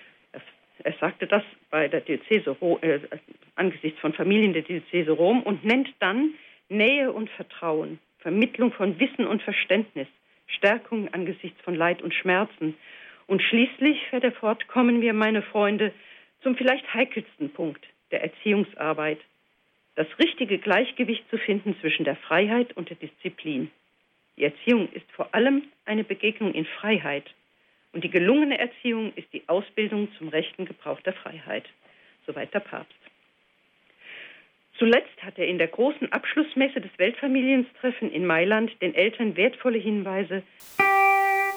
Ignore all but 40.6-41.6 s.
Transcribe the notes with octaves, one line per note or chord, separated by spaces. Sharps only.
G4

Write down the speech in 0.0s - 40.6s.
Er sagte das bei der Diözese äh, angesichts von Familien der Diözese Rom und nennt dann Nähe und Vertrauen, Vermittlung von Wissen und Verständnis, Stärkung angesichts von Leid und Schmerzen. Und schließlich, fährt er fort, kommen wir, meine Freunde, zum vielleicht heikelsten Punkt der Erziehungsarbeit, das richtige Gleichgewicht zu finden zwischen der Freiheit und der Disziplin. Die Erziehung ist vor allem eine Begegnung in Freiheit und die gelungene Erziehung ist die Ausbildung zum rechten Gebrauch der Freiheit. Soweit der Papst. Zuletzt hat er in der großen Abschlussmesse des Weltfamilienstreffen in Mailand den Eltern wertvolle Hinweise